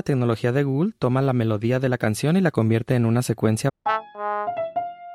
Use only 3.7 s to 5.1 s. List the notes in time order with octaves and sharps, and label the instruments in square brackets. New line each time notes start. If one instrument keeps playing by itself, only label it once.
[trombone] A3 [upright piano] G#5
[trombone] G#3
[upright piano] F5
E5
F5